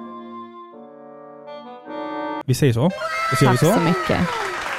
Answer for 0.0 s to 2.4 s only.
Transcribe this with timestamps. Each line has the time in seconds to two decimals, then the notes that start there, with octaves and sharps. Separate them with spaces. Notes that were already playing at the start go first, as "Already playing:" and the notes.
Already playing: G#2 F3 A#3 F4
0.70 D3 F#3 A#3
1.45 D4
1.64 B3
1.83 F2 D3 F#3 B3 D4 D#4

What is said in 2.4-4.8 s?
Vi säger så. Så Tack så. så mycket.